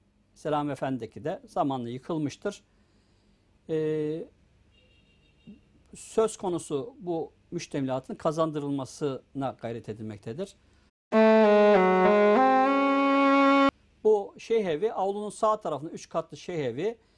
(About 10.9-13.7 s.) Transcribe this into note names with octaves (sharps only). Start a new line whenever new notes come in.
A3
G#3
F#3
G#3
C4
C#4